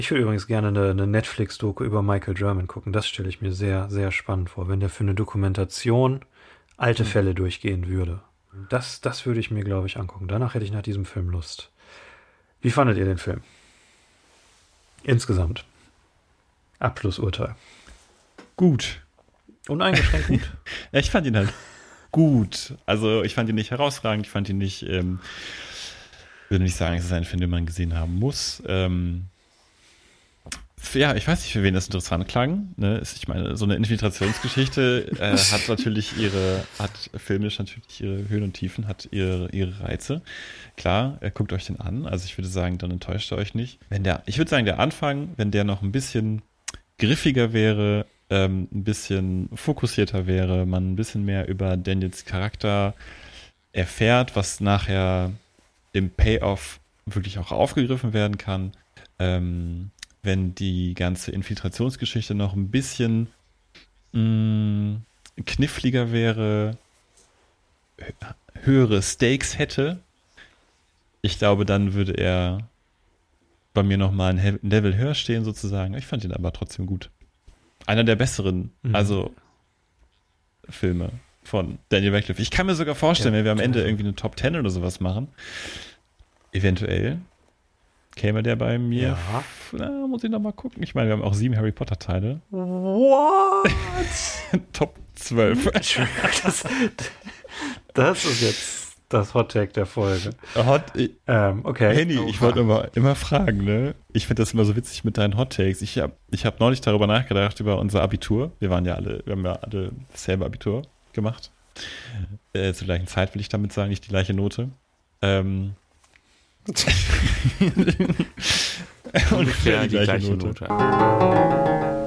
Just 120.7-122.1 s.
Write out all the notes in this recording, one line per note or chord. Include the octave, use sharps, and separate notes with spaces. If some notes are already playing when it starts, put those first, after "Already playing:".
Already playing: G#2 G#3
C3 C4
C4
A2 A3
F#3
D#3 E3
C#3
D#3
C#3